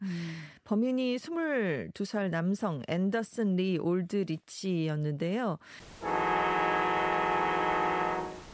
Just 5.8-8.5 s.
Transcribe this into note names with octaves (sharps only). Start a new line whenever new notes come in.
G#1 E3 F#3 D#4 G#4 A4